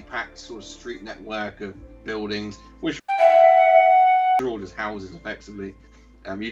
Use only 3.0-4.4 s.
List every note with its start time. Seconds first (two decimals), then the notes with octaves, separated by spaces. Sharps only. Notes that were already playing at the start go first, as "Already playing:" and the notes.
3.09 G5
3.19 E5 F#5